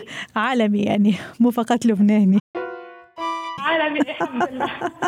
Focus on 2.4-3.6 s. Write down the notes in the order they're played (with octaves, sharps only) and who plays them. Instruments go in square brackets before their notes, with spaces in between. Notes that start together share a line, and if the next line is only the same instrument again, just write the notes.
[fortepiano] F4 F#4 B4
[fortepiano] E4 [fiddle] B5 D6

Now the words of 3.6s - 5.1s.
عالمي الحمد لله.